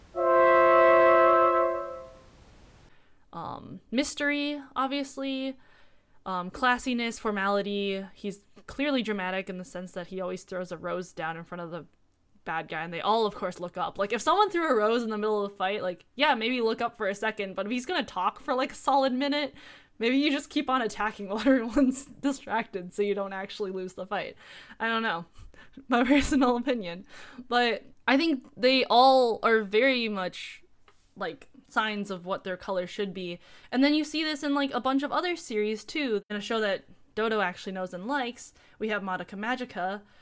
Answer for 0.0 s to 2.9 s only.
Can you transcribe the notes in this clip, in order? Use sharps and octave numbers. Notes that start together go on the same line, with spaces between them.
F4 C5 C#5 E5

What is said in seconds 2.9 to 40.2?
um, mystery, obviously, um, classiness, formality. He's clearly dramatic in the sense that he always throws a rose down in front of the bad guy, and they all, of course, look up. Like, if someone threw a rose in the middle of the fight, like, yeah, maybe look up for a second, but if he's gonna talk for like a solid minute, maybe you just keep on attacking while everyone's distracted so you don't actually lose the fight. I don't know. My personal opinion. But I think they all are very much like signs of what their color should be. And then you see this in like a bunch of other series too. In a show that Dodo actually knows and likes, we have Madoka Magica,